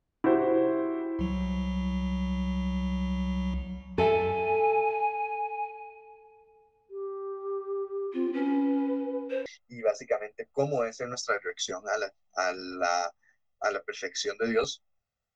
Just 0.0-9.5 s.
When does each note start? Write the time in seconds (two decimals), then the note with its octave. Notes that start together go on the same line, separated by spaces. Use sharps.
0.24 E4 F#4 G4 C5
1.19 C2 F#3
3.98 A4 E5 G#5
6.90 G4
8.13 C4 F4
8.33 C#4 B4
9.31 C5